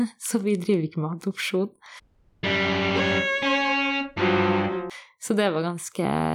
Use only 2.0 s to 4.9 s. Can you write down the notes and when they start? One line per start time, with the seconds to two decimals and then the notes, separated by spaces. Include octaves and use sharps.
2.44 F#2 G3
2.95 C#5
3.43 C#4
4.17 G2 F3 F#3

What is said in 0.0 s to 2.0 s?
så vi driver ikke med adopsjon.